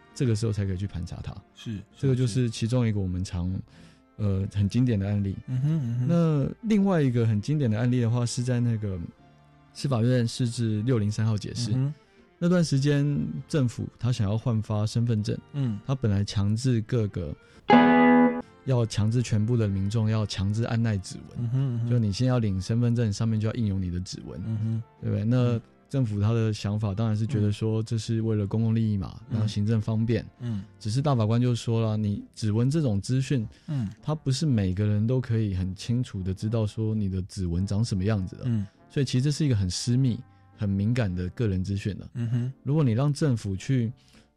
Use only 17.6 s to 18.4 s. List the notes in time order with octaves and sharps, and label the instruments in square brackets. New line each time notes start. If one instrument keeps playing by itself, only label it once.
[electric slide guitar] B3 G#4